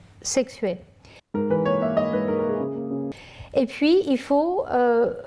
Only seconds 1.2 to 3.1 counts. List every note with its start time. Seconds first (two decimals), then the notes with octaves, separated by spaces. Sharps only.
1.34 G#2 A#4
1.50 E3 B4
1.65 A#3 C#5
1.82 A#3 E5
1.97 G#2 D#5
2.12 G#2 B4
2.28 G#2 A#4
2.39 A#4
2.44 A#3
2.49 G#4
2.59 C#3
2.75 A#3
2.90 C#3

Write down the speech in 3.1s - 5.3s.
Et puis, il faut euh,